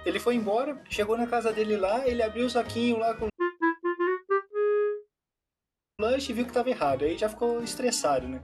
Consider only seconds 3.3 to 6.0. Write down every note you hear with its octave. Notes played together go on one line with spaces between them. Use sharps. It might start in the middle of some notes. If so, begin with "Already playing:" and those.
F4
E4
F4
F4
F#4
G4
G#4